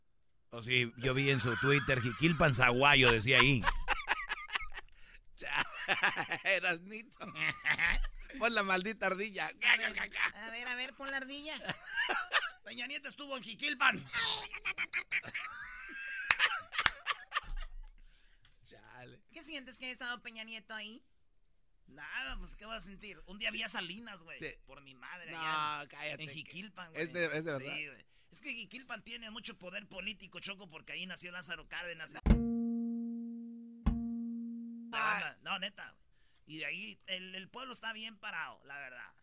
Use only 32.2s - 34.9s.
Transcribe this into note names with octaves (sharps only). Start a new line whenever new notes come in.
B3
A#3
A#3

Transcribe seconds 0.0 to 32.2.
O sí, yo vi en su Twitter, Jiquilpan Zaguayo, decía ahí. Eras nito. Pon la maldita ardilla. A ver, a ver, pon la ardilla. Peña Nieto estuvo en Jiquilpan. Chale. ¿Qué sientes que haya estado Peña Nieto ahí? Nada, pues, ¿qué vas a sentir? Un día vi a Salinas, güey. Sí. Por mi madre. No, allá en- cállate. En Jiquilpan, güey. Es de- es de verdad. Sí, güey. Es que Jiquilpan tiene mucho poder político, Choco, porque ahí nació Lázaro Cárdenas y la